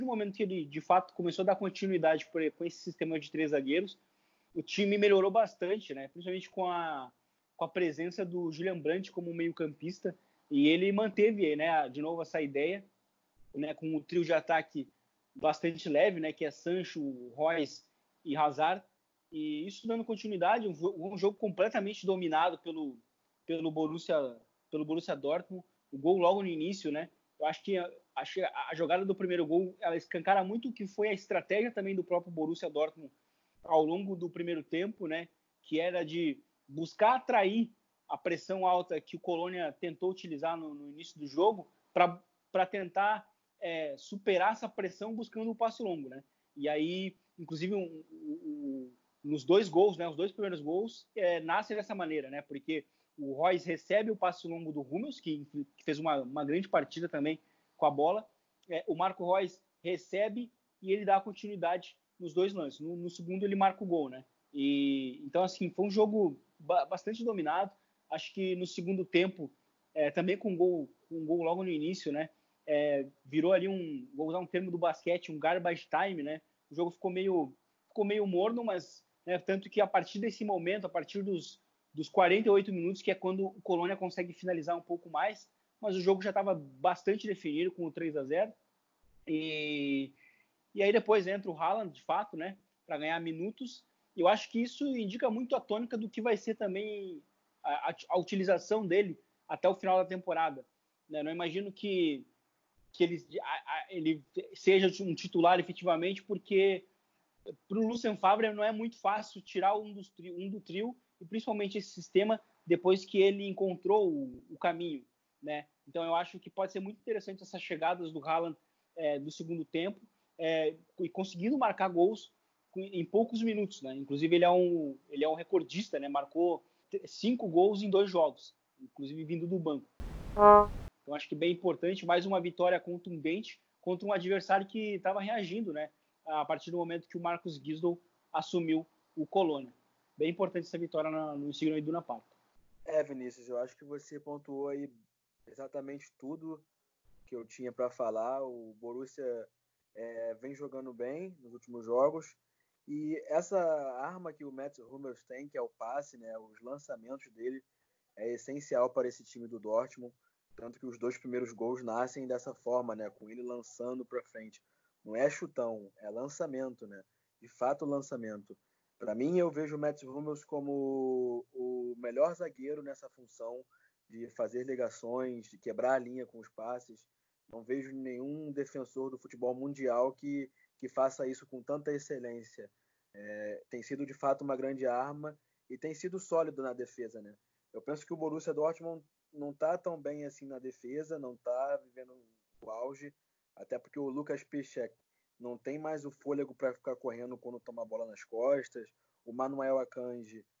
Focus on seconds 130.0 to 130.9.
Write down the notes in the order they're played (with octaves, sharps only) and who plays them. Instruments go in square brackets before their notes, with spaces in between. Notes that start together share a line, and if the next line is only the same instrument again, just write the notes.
[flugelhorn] G#3